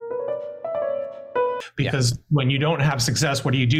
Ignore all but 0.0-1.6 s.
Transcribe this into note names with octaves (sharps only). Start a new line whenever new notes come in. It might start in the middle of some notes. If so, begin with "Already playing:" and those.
Already playing: A#4
B4
C#5
D5
E5
D5
C#5
B4